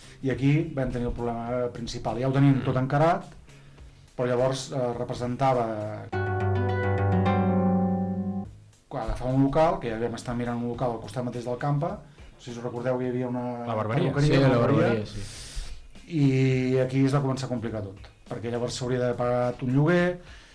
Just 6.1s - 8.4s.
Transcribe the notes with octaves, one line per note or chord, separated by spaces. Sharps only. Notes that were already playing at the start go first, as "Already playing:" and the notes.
G2 F#4
G2
G2
B3
B3 B4
G2
G2
F#3
G3 C5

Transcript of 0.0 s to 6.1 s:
I aquí vam tenir el problema principal. Ja ho teníem tot encarat, però llavors eh, representava